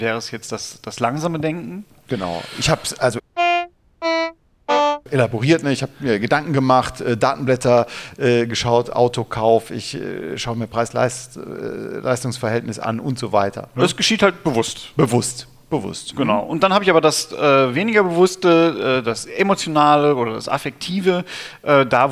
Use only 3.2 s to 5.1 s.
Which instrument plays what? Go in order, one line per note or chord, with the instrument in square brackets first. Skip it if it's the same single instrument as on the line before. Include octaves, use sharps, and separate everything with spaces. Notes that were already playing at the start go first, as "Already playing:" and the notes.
[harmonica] F4
E4
B3 D4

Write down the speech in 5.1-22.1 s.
elaboriert, ne? ich habe mir Gedanken gemacht, äh, Datenblätter äh, geschaut, Autokauf, ich äh, schaue mir Preis-Leistungsverhältnis äh, an und so weiter. Ne? Das geschieht halt bewusst. Bewusst. Bewusst. Genau. Und dann habe ich aber das äh, weniger bewusste, das emotionale oder das affektive, da